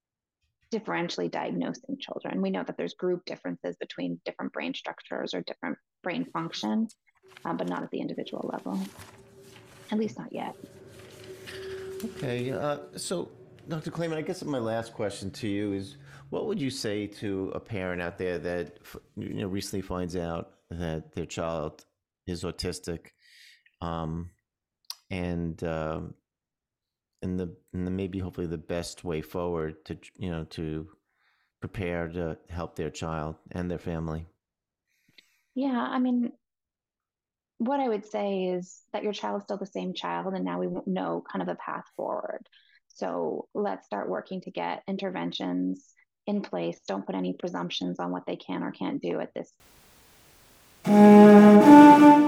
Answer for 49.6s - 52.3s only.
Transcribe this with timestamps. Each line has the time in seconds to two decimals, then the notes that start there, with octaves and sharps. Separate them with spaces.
50.90 G#3
51.64 D4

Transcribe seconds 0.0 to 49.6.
differentially diagnosing children. We know that there's group differences between different brain structures or different brain function, um, but not at the individual level. At least not yet. Okay. Uh, so, Dr. Klaiman, I guess my last question to you is what would you say to a parent out there that you know recently finds out that their child is autistic um, and um, and the and the maybe hopefully the best way forward to you know to prepare to help their child and their family yeah i mean what i would say is that your child is still the same child and now we know kind of a path forward so let's start working to get interventions in place don't put any presumptions on what they can or can't do at this